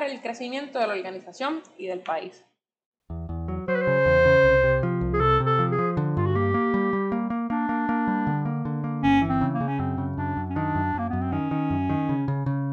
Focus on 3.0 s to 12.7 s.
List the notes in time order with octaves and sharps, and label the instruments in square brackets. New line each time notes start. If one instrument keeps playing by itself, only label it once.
[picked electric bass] E2
E2
F#3
[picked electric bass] F#3 [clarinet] C5
[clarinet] B4
C5
[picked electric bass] C#3
E2
C#3
C2
C3
F3
C2
[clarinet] G#4
[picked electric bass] C3 [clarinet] A4
[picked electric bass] C3
[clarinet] A4
[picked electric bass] F3
[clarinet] G#4
[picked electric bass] F3
D3
[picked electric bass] G2 [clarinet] F4
[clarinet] F#4
[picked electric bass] A#3 [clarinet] G4
[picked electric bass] A#3
G3
G3
A#3
A#3
[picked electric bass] A#3 [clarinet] D4
[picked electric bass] A#3
A#3
G3
D3
A#3
D3
A#3
[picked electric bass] G1 [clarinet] C#4
[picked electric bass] E3
[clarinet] C4
[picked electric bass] C#3
[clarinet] A#3
[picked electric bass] C#3
[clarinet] C#4
[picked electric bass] F#2 [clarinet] C4
[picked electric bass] C#3
[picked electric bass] F#2 [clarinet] D4
[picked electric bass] F#2
[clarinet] C#4
[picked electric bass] D#3 [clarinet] D4
[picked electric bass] F#2
[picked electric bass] F#2 [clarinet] A#3
[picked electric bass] F#2 [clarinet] B3
[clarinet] C4
[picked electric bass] D#3 [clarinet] C#4
[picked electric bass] D#3
F#2
D#3
C#3
C#3
C#3